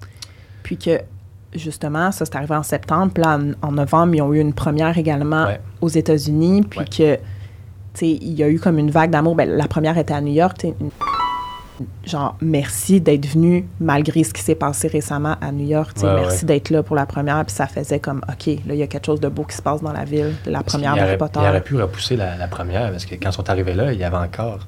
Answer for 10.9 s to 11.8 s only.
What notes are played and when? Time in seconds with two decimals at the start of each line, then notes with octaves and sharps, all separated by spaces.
11.01 D6
11.07 C#6
11.13 E6
11.20 B5